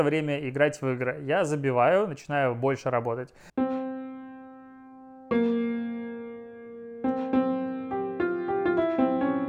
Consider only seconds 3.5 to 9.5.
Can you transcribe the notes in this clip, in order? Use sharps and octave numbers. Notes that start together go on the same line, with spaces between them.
C4
A#3
C4
C4
G4
F4
G4
F4
E4
C4
C#4